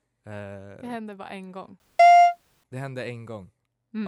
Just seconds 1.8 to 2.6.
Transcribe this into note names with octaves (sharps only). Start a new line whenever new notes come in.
F5